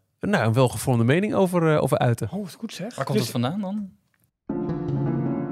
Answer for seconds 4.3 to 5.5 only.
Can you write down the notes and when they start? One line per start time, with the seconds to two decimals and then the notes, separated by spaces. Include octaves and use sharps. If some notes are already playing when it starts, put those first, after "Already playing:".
4.49 D3 F3 C#4
4.69 E3
4.88 C#3
4.96 F3
5.06 E3 A#3
5.25 D3 C#4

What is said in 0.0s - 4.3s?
nou, een welgevormde mening over, eh, over uiten. Oh, wat goed zeg. Waar komt Dus- het vandaan dan?